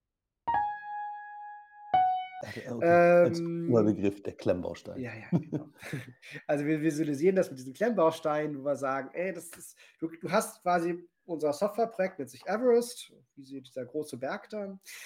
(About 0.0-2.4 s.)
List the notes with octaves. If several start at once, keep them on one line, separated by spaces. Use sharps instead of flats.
A#5
G#5
F#5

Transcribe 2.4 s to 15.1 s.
Okay, okay. Ähm, Begriff der Klemmbaustein. Ja, ja, genau. also wir visualisieren das mit diesen Klemmbausteinen, wo wir sagen, ey, das ist, du, du hast quasi unser Softwareprojekt nennt sich Everest, wie sieht dieser große Berg da.